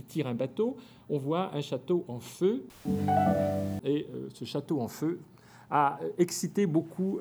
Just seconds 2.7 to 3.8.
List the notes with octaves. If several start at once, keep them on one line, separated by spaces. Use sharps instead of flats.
G2 D3
F#5
E5
G2 E3 D5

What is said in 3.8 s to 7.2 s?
et ce château en feu a excité beaucoup